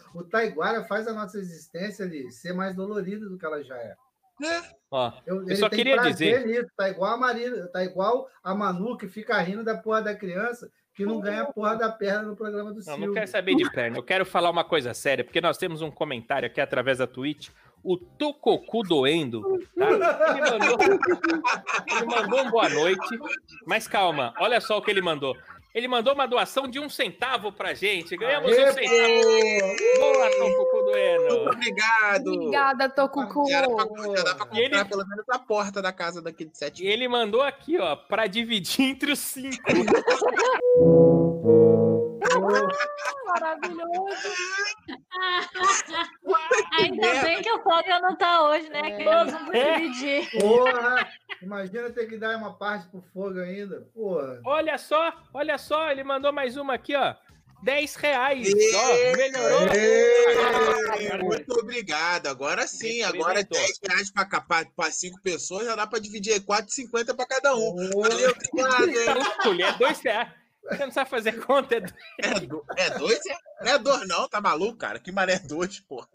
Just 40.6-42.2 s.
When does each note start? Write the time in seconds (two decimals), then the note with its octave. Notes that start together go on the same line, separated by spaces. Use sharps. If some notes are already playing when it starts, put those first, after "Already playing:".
Already playing: B4
40.76 F2 C#3 E3
41.42 A2 E3 A#4
41.75 A#4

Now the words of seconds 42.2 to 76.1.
Maravilhoso. Ainda É. bem que o Flávio não tá hoje, né? Que nós vamos É. dividir. Porra! Imagina ter que dar uma parte pro fogo ainda. Porra. Olha só, olha só, ele mandou mais uma aqui, ó. 10 reais. Ó, melhorou. Ê, Muito obrigado. Agora sim, agora Representou. 10 reais pra cinco pessoas já dá pra dividir aí 4,50 pra cada um. Porra. Valeu, obrigado, Tá hein? é dois reais. Você não sabe fazer conta? É dois. É, do- é dois? É, não é dois, não, tá maluco, cara? Que maré dois, porra.